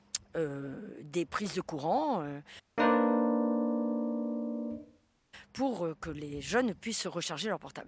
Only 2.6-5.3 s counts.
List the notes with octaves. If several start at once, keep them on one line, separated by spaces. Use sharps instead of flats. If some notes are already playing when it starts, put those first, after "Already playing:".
A#3 D4 D#4 B4 C5 D5